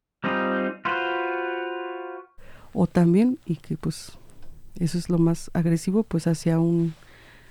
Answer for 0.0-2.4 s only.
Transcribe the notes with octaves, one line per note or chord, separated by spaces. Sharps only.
G3 C4 D#4 F4 G#4
F4 F#4 B4 C5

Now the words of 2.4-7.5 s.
o también, y que pues eso es lo más agresivo, pues hacia un,